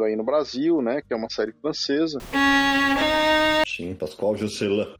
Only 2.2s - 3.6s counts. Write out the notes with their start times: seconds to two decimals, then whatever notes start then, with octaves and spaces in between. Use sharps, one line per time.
2.33 C#4
2.98 D#4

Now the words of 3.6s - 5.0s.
Sim, Pascoal Josselin.